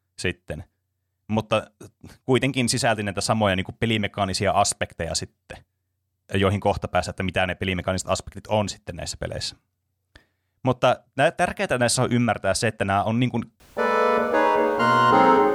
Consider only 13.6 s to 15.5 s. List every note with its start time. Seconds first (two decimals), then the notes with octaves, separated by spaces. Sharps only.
13.78 G#3 A#3 A4 B4 D5
14.33 D#4 G#4 B4 C#5
14.57 A#3
14.79 B2 A#3 A#5 C6 F6 F#6
15.11 F#3 G#3 C4 D#4 G#4 A4